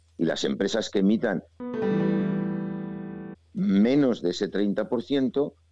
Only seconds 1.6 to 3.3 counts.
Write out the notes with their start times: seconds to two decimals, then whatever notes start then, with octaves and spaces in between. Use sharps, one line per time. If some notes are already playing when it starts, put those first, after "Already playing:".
Already playing: B3
1.74 A3
1.82 G3
1.91 E3
2.00 G3
2.19 E3